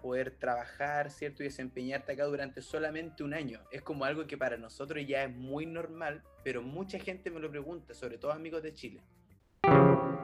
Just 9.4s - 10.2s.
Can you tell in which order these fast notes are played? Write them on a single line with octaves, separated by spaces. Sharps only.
G4 E3 C#3 F3